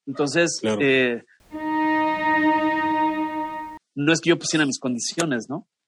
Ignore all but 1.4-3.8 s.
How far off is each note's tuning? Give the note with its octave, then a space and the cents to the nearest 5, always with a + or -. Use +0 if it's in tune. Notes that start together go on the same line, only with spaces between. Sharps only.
D#4 +0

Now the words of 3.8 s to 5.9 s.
no es que yo pusiera mis condiciones, ¿no?